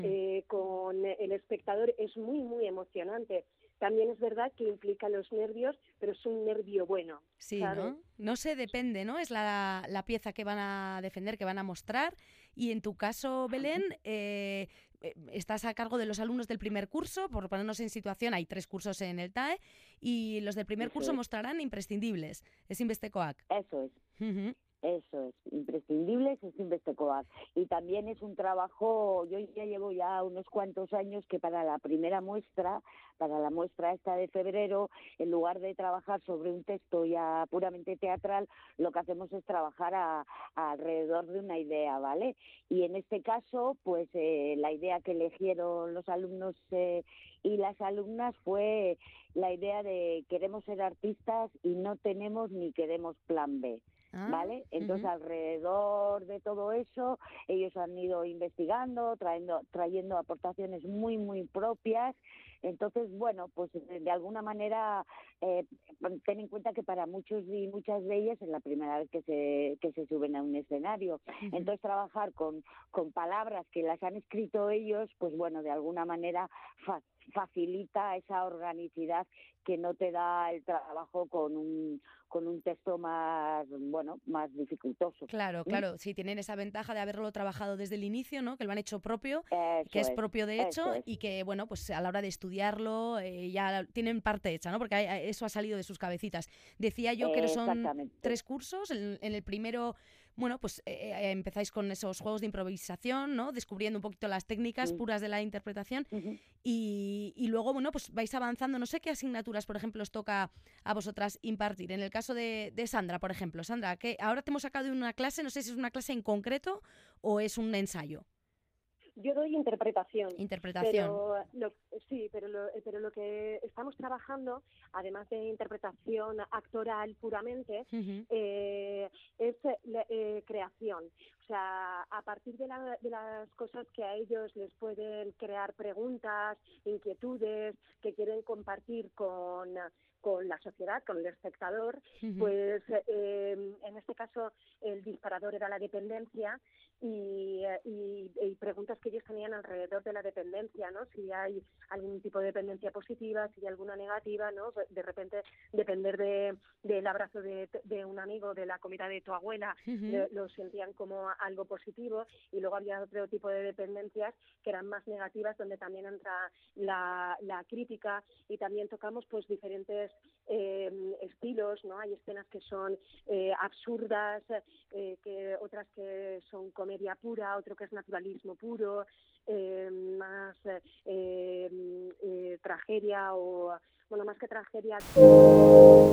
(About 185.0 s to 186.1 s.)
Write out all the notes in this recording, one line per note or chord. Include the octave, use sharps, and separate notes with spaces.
F2 D#3 G#3 C5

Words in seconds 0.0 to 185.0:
eh, con el espectador es muy, muy emocionante. También es verdad que implica los nervios, pero es un nervio bueno. Sí, ¿sabes? ¿no? No se depende, ¿no? Es la, la pieza que van a defender, que van a mostrar. Y en tu caso, Belén, eh, eh, estás a cargo de los alumnos del primer curso, por ponernos en situación, hay tres cursos en el TAE, y los del primer Eso curso es. mostrarán imprescindibles. Es Investecoac. Eso es. Eso es, imprescindible es Investecoac. Y también es un trabajo, yo ya llevo ya unos cuantos años que para la primera muestra, para la muestra esta de febrero, en lugar de trabajar sobre un texto ya puramente teatral, lo que hacemos es trabajar a alrededor de una idea, ¿vale? Y en este caso, pues eh, la idea que eligieron los alumnos eh, y las alumnas fue la idea de queremos ser artistas y no tenemos ni queremos plan B. Ah, ¿vale? Entonces, alrededor de todo eso, ellos han ido investigando, trayendo, trayendo aportaciones muy, muy propias. Entonces, bueno, pues de alguna manera, eh, ten en cuenta que para muchos y muchas de ellas es la primera vez que se, que se suben a un escenario. Entonces, trabajar con, con palabras que las han escrito ellos, pues bueno, de alguna manera fa- facilita esa organicidad que no te da el trabajo con un con un texto más bueno más dificultoso Claro, claro, sí, tienen esa ventaja de haberlo trabajado desde el inicio, ¿no? Que lo han hecho propio, Eso que es propio de hecho es. y que, bueno, pues a la hora de estudiarlo eh, ya tienen parte hecha, ¿no? Porque eso ha salido de sus cabecitas. Decía yo que son tres cursos. En, en el primero bueno, pues eh, empezáis con esos juegos de improvisación, ¿no? Descubriendo un poquito las técnicas puras de la interpretación y, luego, bueno, pues vais avanzando. No sé qué por ejemplo, os toca a vosotras impartir. En el caso de, Sandra, por ejemplo. Sandra, que ahora te hemos sacado de una clase, no sé si es una clase en concreto o es un ensayo. Yo doy interpretación. Interpretación. sí, pero lo, pero lo que estamos trabajando, además de interpretación actoral puramente, eh, es eh, creación. O sea, a partir de, de las cosas que a ellos les pueden crear preguntas, inquietudes, que quieren compartir con con la sociedad, con el espectador, pues eh, en este caso el disparador era la dependencia y, preguntas que ellos tenían alrededor de la dependencia, ¿no? Si hay algún tipo de dependencia positiva, si hay alguna negativa, ¿no? De repente depender de, del abrazo de, un amigo, de la comida de tu abuela, lo sentían como algo positivo y luego había otro tipo de dependencias que eran más negativas donde también entra la, la crítica y también tocamos pues diferentes eh, estilos, ¿no? Hay escenas que son eh, absurdas, eh, que otras que son comedia pura, otro que es naturalismo puro, más tragedia o bueno más que tragedia